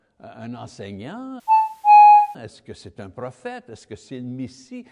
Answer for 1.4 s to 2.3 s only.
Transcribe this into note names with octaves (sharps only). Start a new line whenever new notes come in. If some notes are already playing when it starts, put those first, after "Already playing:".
A5
G#5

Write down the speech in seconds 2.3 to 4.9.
Est-ce que c'est un prophète? Est-ce que c'est le Messie?